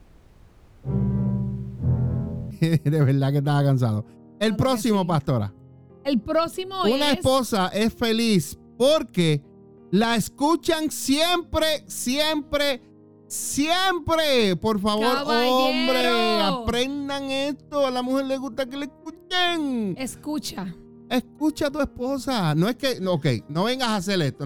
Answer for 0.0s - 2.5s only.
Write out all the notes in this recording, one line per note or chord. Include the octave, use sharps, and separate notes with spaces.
C#2 B2 G3
F1 E2 B2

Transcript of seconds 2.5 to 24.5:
de verdad que estaba cansado. El próximo, pastora. El próximo es. Una esposa es feliz porque la escuchan siempre, siempre, siempre. Por favor, hombre, aprendan esto. A la mujer le gusta que le escuchen. Escucha escucha a tu esposa. No es que, ok, no vengas a hacer esto.